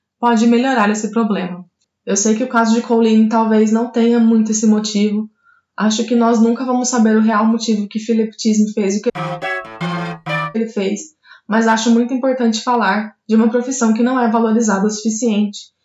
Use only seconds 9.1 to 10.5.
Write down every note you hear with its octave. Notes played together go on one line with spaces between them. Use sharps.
D#3 F3 G4
F#4 C#5 E5
A2
A2 E3
D#3 D5